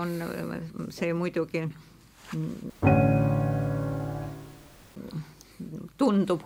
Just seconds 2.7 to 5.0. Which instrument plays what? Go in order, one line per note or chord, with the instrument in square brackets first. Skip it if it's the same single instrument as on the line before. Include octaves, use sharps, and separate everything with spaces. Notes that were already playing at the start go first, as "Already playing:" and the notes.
[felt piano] A1 D3 C#4 F#5 D#7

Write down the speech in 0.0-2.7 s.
on, see muidugi